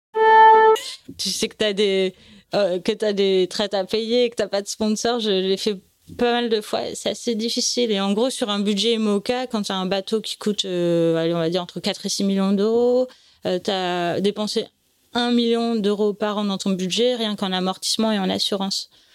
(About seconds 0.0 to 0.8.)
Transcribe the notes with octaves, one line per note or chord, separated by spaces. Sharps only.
A4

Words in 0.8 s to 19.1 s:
tu sais que tu as des que tu as des traites à payer et que tu pas de sponsor. Je l'ai fait pas mal de fois. C'est assez difficile. Et en gros, sur un budget MOCA, quand tu as un bateau qui coûte, euh, allez, on va dire, entre 4 et 6 millions d'euros, euh, tu as dépensé 1 million d'euros par an dans ton budget, rien qu'en amortissement et en assurance.